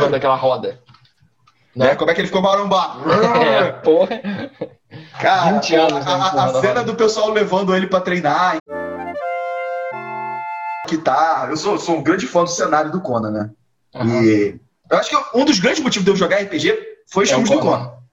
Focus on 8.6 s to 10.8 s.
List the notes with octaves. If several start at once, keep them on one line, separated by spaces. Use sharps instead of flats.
F2 F3 D4 F4 A4 D5
G5
F5
D5
C5 F5
C3 A3 F4 F5 A5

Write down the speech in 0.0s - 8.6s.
empurrando aquela roda. Né? Como é que ele ficou marombado? É, porra. Cara, 20 anos, a, a- a a cena do pessoal levando ele pra treinar em